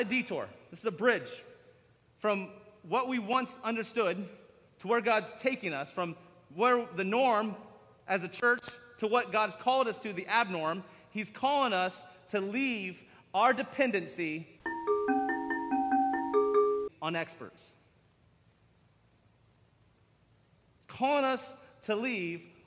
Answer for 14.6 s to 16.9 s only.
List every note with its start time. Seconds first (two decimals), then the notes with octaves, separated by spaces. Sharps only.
14.66 E4
14.87 G#4
15.08 C#4
15.29 E4
15.50 E4
15.71 C#4
15.92 C#4
16.13 E4
16.34 G#4
16.54 G#4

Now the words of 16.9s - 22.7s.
on experts. calling us to leave